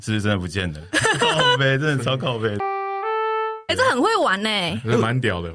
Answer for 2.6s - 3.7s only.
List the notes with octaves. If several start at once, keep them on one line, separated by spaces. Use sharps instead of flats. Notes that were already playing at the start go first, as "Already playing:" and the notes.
Already playing: G4
A4